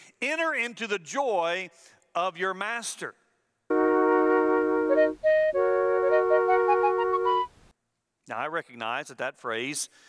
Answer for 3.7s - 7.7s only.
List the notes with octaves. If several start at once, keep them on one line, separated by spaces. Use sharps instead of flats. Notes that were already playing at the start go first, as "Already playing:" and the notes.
Already playing: D#4 F#4 A#4
C#5
D#5
D#5
F#4 A#4 C#5
C#5
D#5
D#5
F#5
G#5
G#5
A#5
C#6
B5